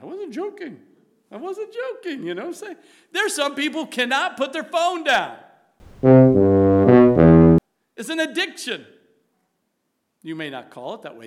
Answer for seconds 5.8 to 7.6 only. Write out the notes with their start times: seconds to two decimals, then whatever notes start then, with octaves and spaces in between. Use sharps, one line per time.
6.03 C3
6.34 G2
6.87 B2
7.16 E2